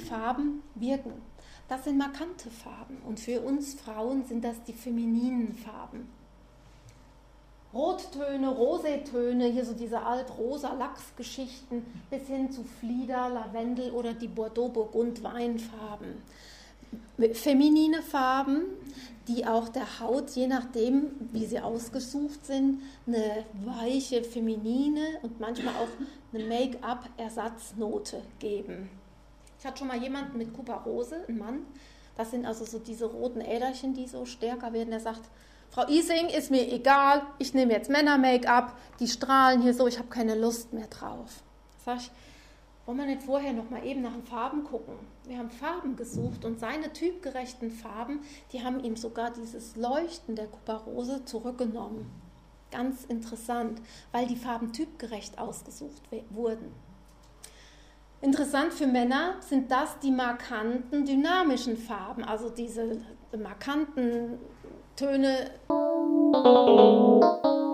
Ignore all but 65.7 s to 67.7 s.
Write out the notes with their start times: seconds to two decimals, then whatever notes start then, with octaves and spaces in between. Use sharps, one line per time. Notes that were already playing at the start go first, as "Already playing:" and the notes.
Already playing: D4 E4
66.33 C4 D4
66.44 B3 C#4
66.55 B3 C#4
66.67 G#3 A#3
66.78 A3 B3
67.22 D#4 F4
67.44 C#4 D#4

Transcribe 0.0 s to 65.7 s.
Farben wirken. Das sind markante Farben. Und für uns Frauen sind das die femininen Farben. Rottöne, Rosetöne, hier so diese alt-rosa Lachsgeschichten bis hin zu Flieder, Lavendel oder die Bordeaux-Burgund-Weinfarben. Feminine Farben, die auch der Haut, je nachdem, wie sie ausgesucht sind, eine weiche, feminine und manchmal auch eine Make-up-Ersatznote geben. Ich hatte schon mal jemanden mit Kuparose, ein Mann, das sind also so diese roten Äderchen, die so stärker werden, der sagt, Frau Ising, ist mir egal, ich nehme jetzt Männer-Make-up, die strahlen hier so, ich habe keine Lust mehr drauf. Sag ich, wollen wir nicht vorher noch mal eben nach den Farben gucken? Wir haben Farben gesucht und seine typgerechten Farben, die haben ihm sogar dieses Leuchten der Kuparose zurückgenommen. Ganz interessant, weil die Farben typgerecht ausgesucht wurden. Interessant für Männer sind das die markanten dynamischen Farben, also diese markanten Töne,